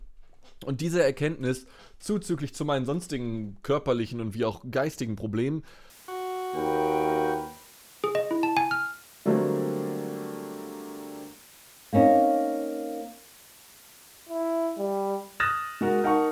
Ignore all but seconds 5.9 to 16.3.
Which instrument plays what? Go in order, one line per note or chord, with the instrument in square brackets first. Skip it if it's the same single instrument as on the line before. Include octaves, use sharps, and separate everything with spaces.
[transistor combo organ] F#4
[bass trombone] D#2 [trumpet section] A#4 B4 G5
[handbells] G#4
D#5
E4
A5
G#5
F6
[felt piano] D3 F#3 G3 A3 A#3 C4
[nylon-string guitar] A#3 C4 C#4 D#4
[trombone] E4
G3
[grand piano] D#6 F6 F#6 A6 A#6 E7
G#3 F#4 A#4
D#4 A#4 F#5 A5 C#6